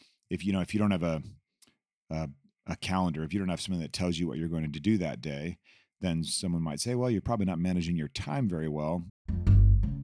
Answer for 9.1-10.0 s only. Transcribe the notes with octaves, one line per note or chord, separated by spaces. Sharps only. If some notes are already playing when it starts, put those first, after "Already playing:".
F2
G1
C#3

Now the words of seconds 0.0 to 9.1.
if you know if you don't have a, a a calendar, if you don't have something that tells you what you're going to do that day, then someone might say, well, you're probably not managing your time very well.